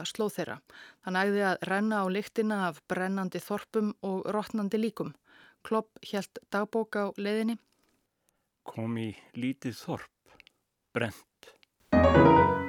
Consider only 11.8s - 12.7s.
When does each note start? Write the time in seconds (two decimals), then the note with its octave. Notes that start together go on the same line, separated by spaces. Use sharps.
11.92 E2 D#5
12.04 C#5
12.14 C#3 E3 B4
12.25 A#4
12.36 F#2 B4